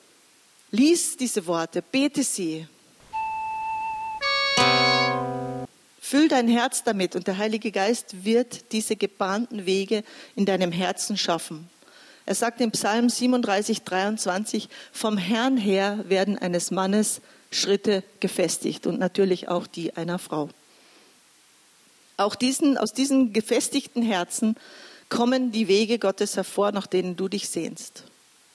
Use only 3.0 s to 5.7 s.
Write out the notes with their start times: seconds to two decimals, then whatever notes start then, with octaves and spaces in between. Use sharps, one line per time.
3.13 A5
4.23 C#5 D6
4.57 C3 B3 C6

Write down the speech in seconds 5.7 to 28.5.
füll dein Herz damit und der Heilige Geist wird diese gebahnten Wege in deinem Herzen schaffen. Er sagt im Psalm 37, 23, vom Herrn her werden eines Mannes Schritte gefestigt und natürlich auch die einer Frau. Auch diesen, aus diesen gefestigten Herzen kommen die Wege Gottes hervor, nach denen du dich sehnst.